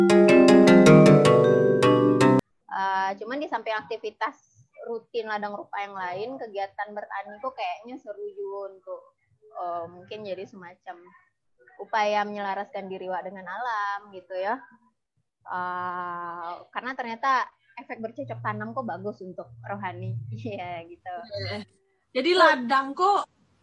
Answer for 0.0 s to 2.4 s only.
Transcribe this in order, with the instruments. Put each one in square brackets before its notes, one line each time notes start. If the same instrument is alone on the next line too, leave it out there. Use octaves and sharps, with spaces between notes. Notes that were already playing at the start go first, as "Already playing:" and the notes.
Already playing: [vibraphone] G3 F4
[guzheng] G#3
[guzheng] G3 [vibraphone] C4
[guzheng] G#3
[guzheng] F3 [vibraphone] G3
[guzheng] D#3
[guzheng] D3 [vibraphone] B4
[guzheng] B2
[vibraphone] G4
[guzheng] B2 [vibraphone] D4
[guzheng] C3 [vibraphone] G3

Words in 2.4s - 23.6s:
Uh, cuman di samping aktivitas rutin ladang rupa yang lain, kegiatan bertani kok kayaknya seru juga untuk uh, mungkin jadi semacam upaya menyelaraskan diri Wak dengan alam gitu ya. Uh, karena ternyata efek bercocok tanam kok bagus untuk rohani. Iya gitu. Jadi ladang kok